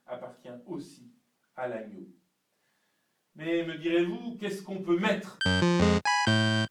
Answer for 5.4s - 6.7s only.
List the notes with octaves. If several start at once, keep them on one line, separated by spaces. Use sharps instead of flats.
F#2 G6
F3
F2 G#3
G#5 B5
A2 G6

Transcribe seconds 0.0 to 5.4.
appartient aussi à l'agneau. Mais me direz-vous, qu'est-ce qu'on peut mettre